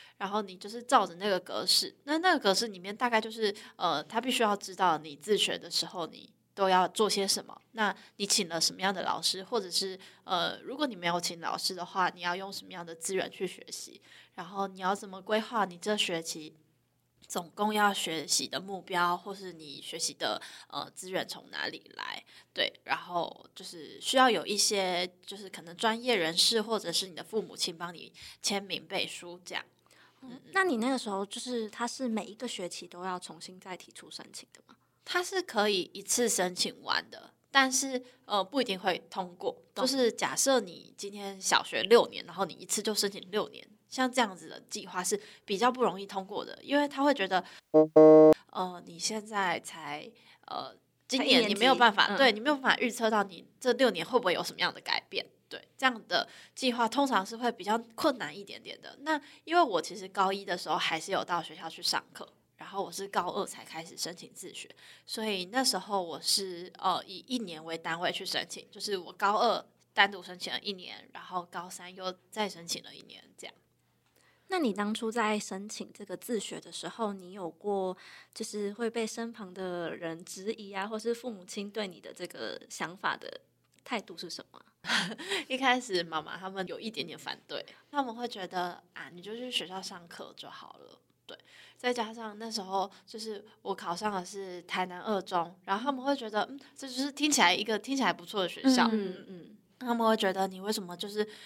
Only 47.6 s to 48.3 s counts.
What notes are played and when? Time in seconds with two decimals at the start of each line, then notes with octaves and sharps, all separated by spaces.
47.74 D#3
47.96 D#3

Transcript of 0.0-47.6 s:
然后你就是照着那个格式，那那个格式里面大概就是呃，他必须要知道你自学的时候你。都要做些什么？那你请了什么样的老师，或者是呃，如果你没有请老师的话，你要用什么样的资源去学习？然后你要怎么规划你这学期总共要学习的目标，或是你学习的呃资源从哪里来？对，然后就是需要有一些就是可能专业人士或者是你的父母亲帮你签名背书这样。嗯，那你那个时候就是他是每一个学期都要重新再提出申请的吗？它是可以一次申请完的，但是呃不一定会通过。就是假设你今天小学六年，然后你一次就申请六年，像这样子的计划是比较不容易通过的，因为他会觉得